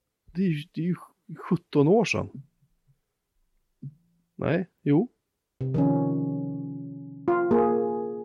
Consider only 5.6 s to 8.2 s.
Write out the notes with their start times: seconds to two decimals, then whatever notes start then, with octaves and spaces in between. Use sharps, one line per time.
5.61 C3
5.74 D#3 F3 C#4
7.28 F4
7.51 A#3 G#4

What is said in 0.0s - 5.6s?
Det är, ju, det är ju 17 år sedan. Nej, jo.